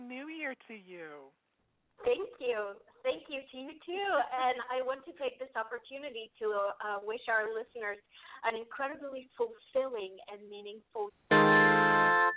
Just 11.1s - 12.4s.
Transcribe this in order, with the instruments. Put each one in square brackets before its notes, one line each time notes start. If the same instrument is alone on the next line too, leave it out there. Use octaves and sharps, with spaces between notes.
[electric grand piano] D#3 G#3 [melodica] F4 A4 C5 [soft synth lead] A6